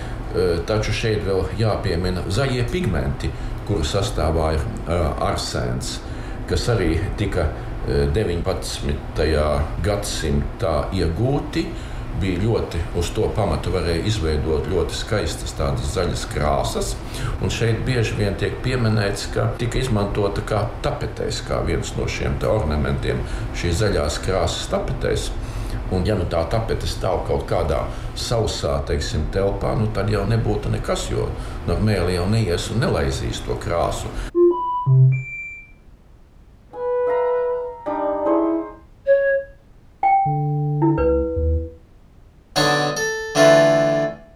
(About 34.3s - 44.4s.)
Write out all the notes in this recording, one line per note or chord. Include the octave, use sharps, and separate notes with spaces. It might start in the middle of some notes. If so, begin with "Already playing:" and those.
F4
B5
C3
D7
B4 G#5
E5 F5 A#5
G3 D4 D#4
E4 G#4 C5 C#5
C#5
G5
D3
E4
C#2 B4
D#2
B1 D3 D4 D#4 C#5 A5
A4
D3 E3 A3 F4 B4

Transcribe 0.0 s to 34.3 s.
Uh, taču šeit vēl jāpiemina zaļie pigmenti, kuru sastāvā ir uh, arsēns, kas arī tika 19. gadsimtā iegūti bija ļoti uz to pamata, varēja izveidot ļoti skaistas tādas zaļas krāsas. Un šeit bieži vien tiek pieminēts, ka tika izmantota kā tapetēs, kā viens no šiem ornamentiem, šīs zaļās krāsas tapetēs. Un, ja nu tā tapete stāv kaut kādā sausā teiksim, telpā, nu, tad jau nebūtu nekas, jo no nu, mēlī jau neies un nelaizīs to krāsu.